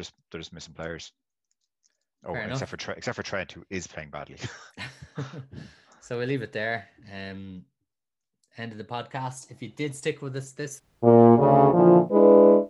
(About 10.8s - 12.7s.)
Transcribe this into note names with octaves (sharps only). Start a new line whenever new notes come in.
A#2
D2 C#3
A#2 D3 E3 F3
G#3 D4 E4 B4